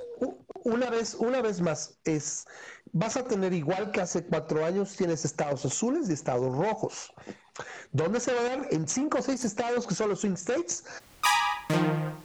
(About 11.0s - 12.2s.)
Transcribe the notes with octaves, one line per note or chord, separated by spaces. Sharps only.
G#5 A#5 B5 D6 D#6
D#3 F3